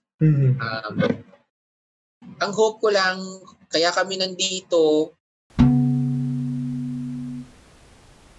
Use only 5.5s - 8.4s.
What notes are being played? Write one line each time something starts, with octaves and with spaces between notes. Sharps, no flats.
C#3 B3